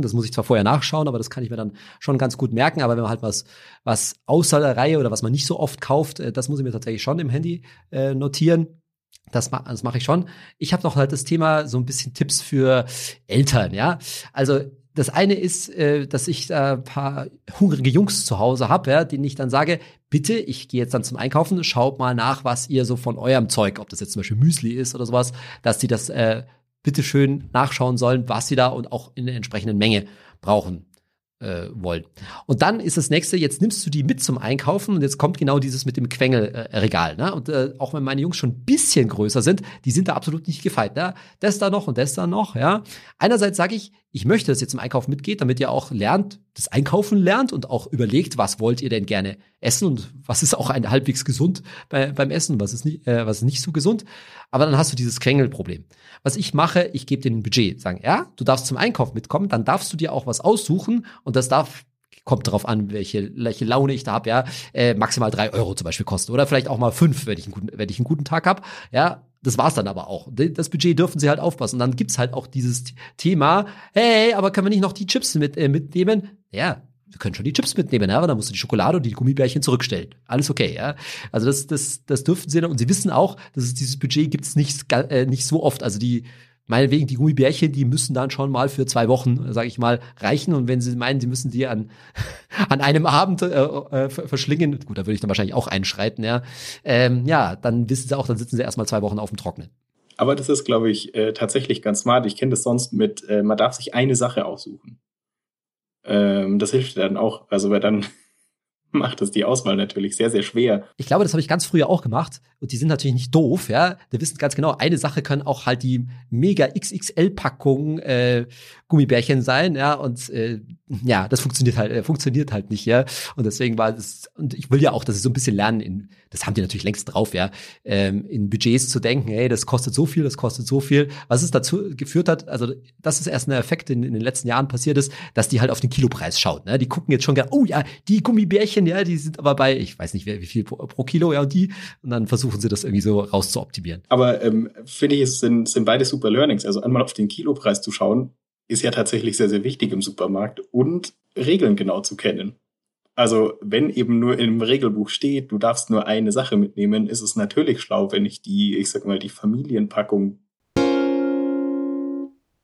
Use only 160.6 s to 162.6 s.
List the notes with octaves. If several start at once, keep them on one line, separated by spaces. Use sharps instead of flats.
C#4 F4 A#4 C5